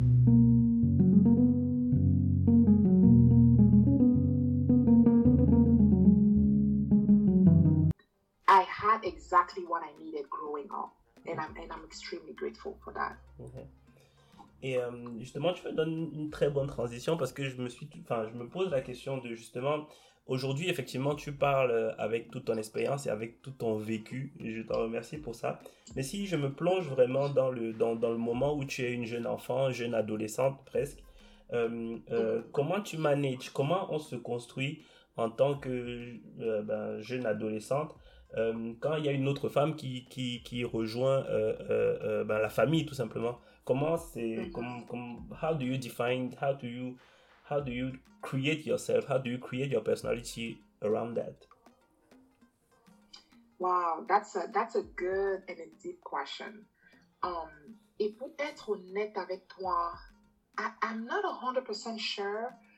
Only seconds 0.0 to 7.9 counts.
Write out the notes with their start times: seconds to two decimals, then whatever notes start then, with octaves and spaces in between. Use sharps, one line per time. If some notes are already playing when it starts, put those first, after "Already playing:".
Already playing: C#2 B2
0.27 A#3
0.82 F#2 C#3
0.99 F#3
1.13 G#3
1.25 A#3
1.37 B3
1.92 F#2 C#3
2.47 A#3
2.67 G#3
2.85 F#3
3.03 E2 B2 A#3
3.31 A#3
3.59 G#3
3.72 G#3
3.87 C#4
4.00 B3
4.14 F#2 C#3
4.69 B3
4.87 A#3
5.06 A#3
5.25 E2 C#3 B3
5.38 B3
5.48 G#3
5.52 A#3
5.66 A#3
5.79 G#3
5.92 F#3
6.05 G#3
6.35 D#2 C#3
6.91 G#3
7.08 G#3
7.27 F#3
7.46 F#2 C#3 E3
7.65 D#3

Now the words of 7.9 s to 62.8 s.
I had exactly what I needed growing up. And I'm, and I'm extremely grateful for that. Ok. Et euh, justement, tu me donnes une très bonne transition parce que je me suis, enfin, je me pose la question de justement, aujourd'hui, effectivement, tu parles avec toute ton expérience et avec tout ton vécu. Et je t'en remercie pour ça. Mais si je me plonge vraiment dans le, dans, dans le moment où tu es une jeune enfant, jeune adolescente presque, euh, euh, comment tu manages, comment on se construit en tant que euh, ben, jeune adolescente euh, quand il y a une autre femme qui, qui, qui rejoint euh, euh, ben, la famille tout simplement comment c'est Mhm. comme, comme how do you define how do you how do you create yourself how do you create your personality around that? Wow, that's a, that's a good and a deep question. Um, et pour être honnête avec toi, I, I'm not 100% sure